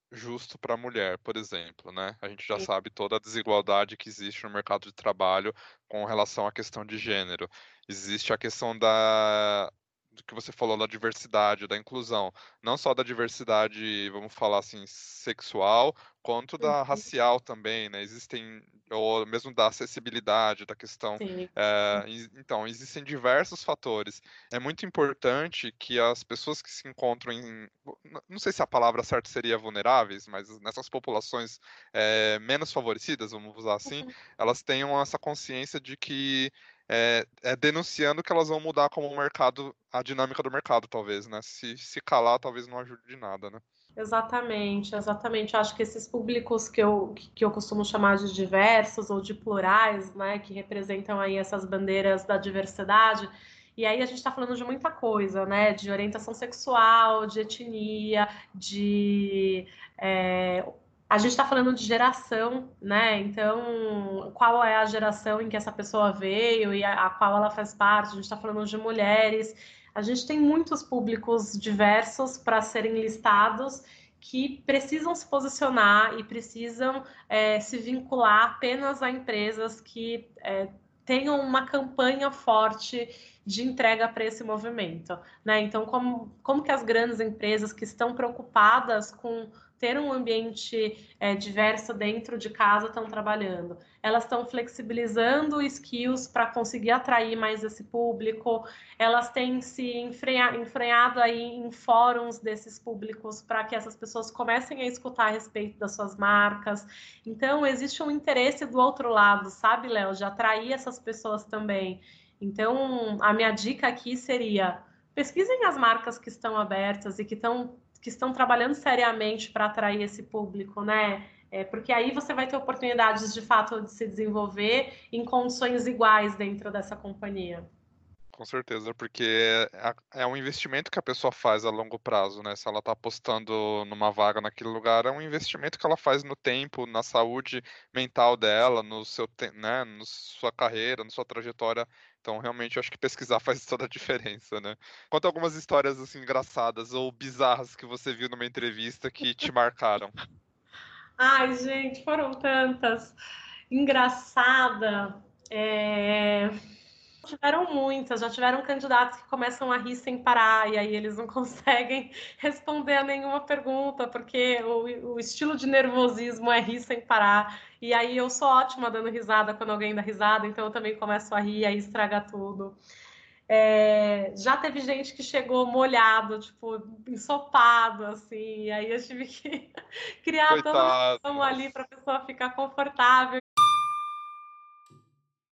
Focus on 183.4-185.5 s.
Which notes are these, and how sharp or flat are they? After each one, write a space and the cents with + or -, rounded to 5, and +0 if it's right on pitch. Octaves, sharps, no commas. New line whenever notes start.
D6 +30